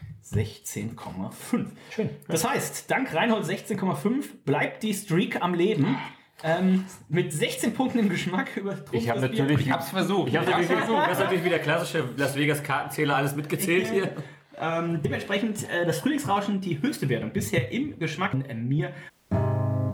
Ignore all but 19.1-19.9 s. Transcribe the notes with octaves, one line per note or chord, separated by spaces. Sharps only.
G#2 C3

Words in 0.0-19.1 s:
16,5. Schön. Das heißt, dank Reinhold 16,5 bleibt die Streak am Leben. Ähm, mit 16 Punkten im Geschmack übertrumpft Ich habe natürlich. Ich hab's versucht. Ich habe natürlich, das ist natürlich wieder klassische Las Vegas Kartenzähler alles mitgezählt hier. Ähm, dementsprechend äh, das Frühlingsrauschen die höchste Wertung bisher im Geschmack von äh, mir.